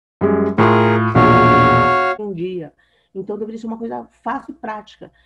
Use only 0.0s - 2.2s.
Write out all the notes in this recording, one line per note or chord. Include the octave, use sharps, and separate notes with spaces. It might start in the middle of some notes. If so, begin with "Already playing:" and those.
F#2 G3 G#3
A2 F4 G#4 A#4 C6
E1 A#1 A#2 F#4 C#5 F5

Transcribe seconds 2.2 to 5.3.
um dia. Então deveria ser uma coisa fácil e prática.